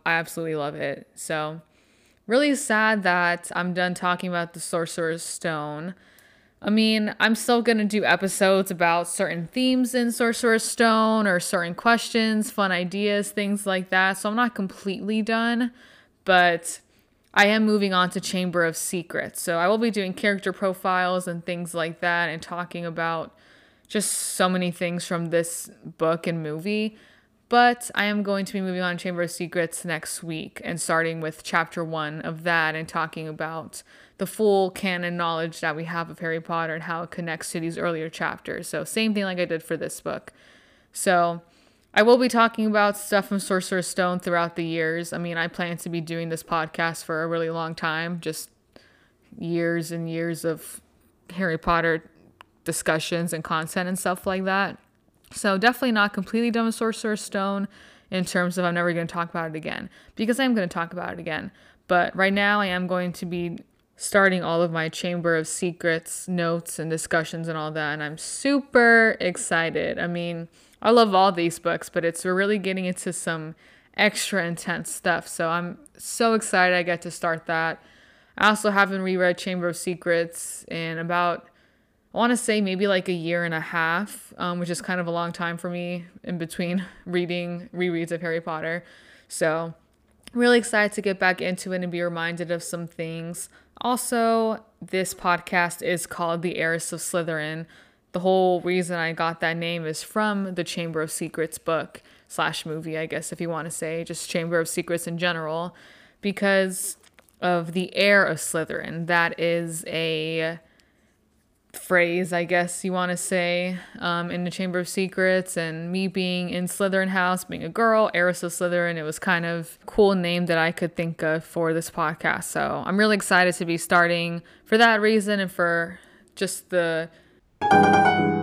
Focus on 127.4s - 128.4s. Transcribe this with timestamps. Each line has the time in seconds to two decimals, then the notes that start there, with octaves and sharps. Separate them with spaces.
127.62 G#5
127.71 G2 E3 G#3 G5
127.83 G5
127.93 G5
128.05 F#5
128.17 G2 E3 G#3